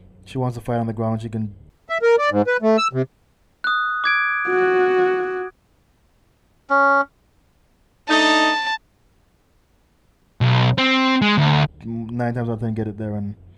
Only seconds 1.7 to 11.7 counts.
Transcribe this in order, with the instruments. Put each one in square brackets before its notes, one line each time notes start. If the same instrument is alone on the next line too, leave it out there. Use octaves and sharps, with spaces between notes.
[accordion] E5
A#4
D5
G#2
B4
A3
E6
C3
[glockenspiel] D#6 F#6
D6 G#6 D7
[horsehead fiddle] F#4
[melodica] C#4
[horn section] A3 D4 D#4 [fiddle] A5
[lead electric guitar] B1
C4
G#3
D2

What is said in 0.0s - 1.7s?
she wants to fight on the ground. She can